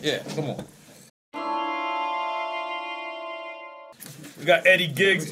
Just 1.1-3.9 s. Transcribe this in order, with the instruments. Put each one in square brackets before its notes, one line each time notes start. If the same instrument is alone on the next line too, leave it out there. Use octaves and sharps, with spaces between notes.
[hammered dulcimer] D4 E4 C#5 [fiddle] F4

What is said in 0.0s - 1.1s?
Yeah, come on.